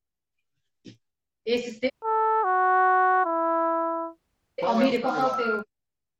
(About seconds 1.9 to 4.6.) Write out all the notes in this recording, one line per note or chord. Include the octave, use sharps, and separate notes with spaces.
A4
F#4
E4